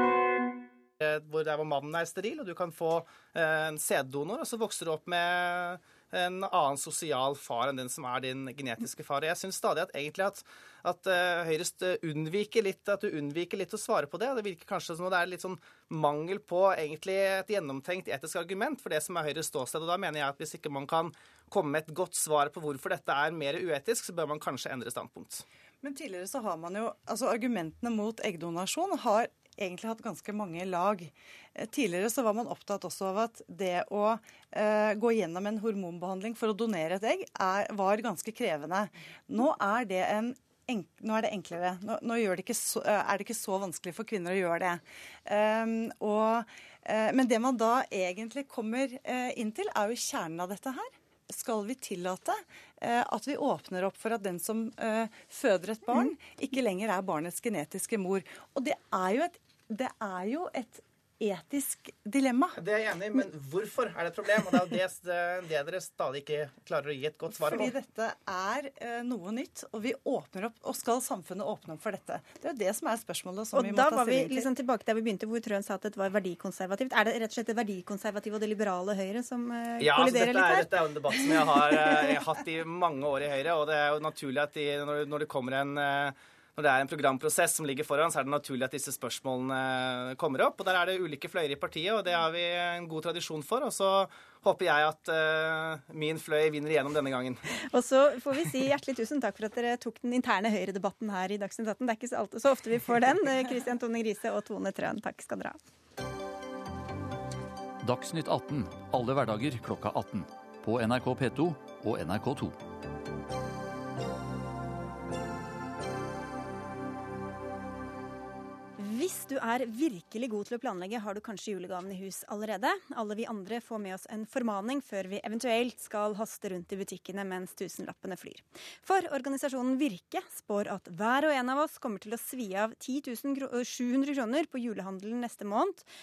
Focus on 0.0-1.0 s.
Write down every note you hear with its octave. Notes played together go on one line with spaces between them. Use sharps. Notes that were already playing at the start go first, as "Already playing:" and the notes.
Already playing: B3 F#4 C5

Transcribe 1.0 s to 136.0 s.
eh, hvor, der hvor mannen er steril, og du kan få en sæddonor, og så vokser du opp med en annen sosial far enn den som er din genetiske far. Jeg syns stadig at egentlig at, at uh, Høyre unnviker litt, at du unnviker litt å svare på det. Det virker kanskje som det er litt sånn mangel på egentlig et gjennomtenkt etisk argument for det som er Høyres ståsted. og Da mener jeg at hvis ikke man kan komme med et godt svar på hvorfor dette er mer uetisk, så bør man kanskje endre standpunkt. Men tidligere så har man jo, altså Argumentene mot eggdonasjon har egentlig hatt ganske mange lag. Eh, tidligere så var man opptatt også av at det å eh, gå gjennom en hormonbehandling for å donere et egg er, var ganske krevende. Nå er det en nå er det enklere. Nå, nå det så, eh, er det ikke så vanskelig for kvinner å gjøre det. Um, og, uh, men det man da egentlig kommer uh, inn til, er jo kjernen av dette her. Skal vi tillate uh, at vi åpner opp for at den som føder et barn, ikke lenger er barnets genetiske mor? Og det er jo et det er jo et etisk dilemma. Det er jeg enig i, men hvorfor er det et problem? Og det er det, det, dere stadig ikke klarer å gi et godt svar på. Fordi dette er uh, noe nytt, og vi åpner opp, og skal samfunnet åpne opp for dette? Det er jo det som er spørsmålet som og vi må ta stilling til. Og da var vi liksom tilbake der vi begynte, hvor Trøen sa at det var verdikonservativt. Er det rett og slett det verdikonservative og det liberale Høyre som uh, ja, altså, kolliderer litt her? Ja, dette er jo en debatt som jeg har, uh, jeg har hatt i mange år i Høyre, og det er jo naturlig at de, når, når det kommer en når det er en programprosess som ligger foran, så er det naturlig at disse spørsmålene kommer opp. og Der er det ulike fløyer i partiet, og det har vi en god tradisjon for. og så håper jeg at uh, min fløy vinner igjennom denne gangen. Og så får vi si hjertelig tusen takk for at dere tok den interne Høyre-debatten her i Dagsnytt 18. Det er ikke så, ofte vi får den. Kristian eh, Tone Grise og Tone Trøen, takk skal dere ha. Dagsnytt 18 alle hverdager klokka 18. På NRK P2 og NRK2. Hvis du er virkelig god til å planlegge, har du kanskje julegaven i hus allerede. Alle vi andre får med oss en formaning før vi eventuelt skal haste rundt i butikkene mens tusenlappene flyr. For organisasjonen Virke spår at hver og en av oss kommer til å svi av 10 700 kroner på julehandelen neste måned.